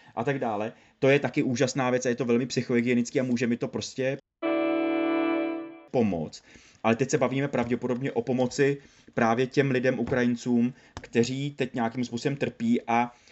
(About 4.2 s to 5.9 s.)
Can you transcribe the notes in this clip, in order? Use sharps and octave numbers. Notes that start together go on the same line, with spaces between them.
B2 D3 D4 E4